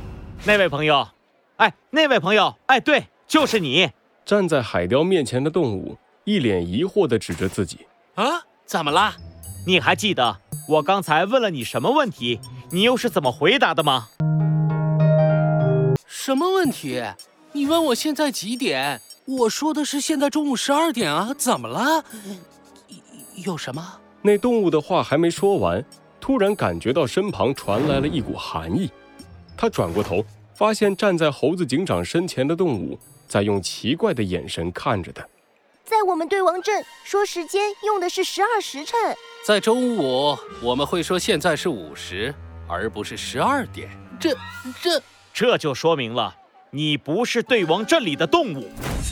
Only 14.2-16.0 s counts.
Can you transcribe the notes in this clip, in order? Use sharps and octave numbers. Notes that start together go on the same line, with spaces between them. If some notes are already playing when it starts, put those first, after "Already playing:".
Already playing: D#3 F5
G#3
D#3
D#3 D#5
G5
G#3 F5
C3 G#5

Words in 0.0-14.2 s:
那位朋友，哎，那位朋友，哎，对，就是你。站在海雕面前的动物一脸疑惑地指着自己。啊？怎么啦？你还记得我刚才问了你什么问题？你又是怎么回答的吗？